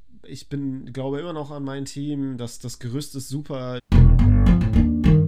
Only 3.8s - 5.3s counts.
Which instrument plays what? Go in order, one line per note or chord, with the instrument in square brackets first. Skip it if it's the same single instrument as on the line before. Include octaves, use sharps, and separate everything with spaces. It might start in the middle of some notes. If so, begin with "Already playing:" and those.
[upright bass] E1 C2
G1
F3 C4
A2
D#2 D4
G2 D#3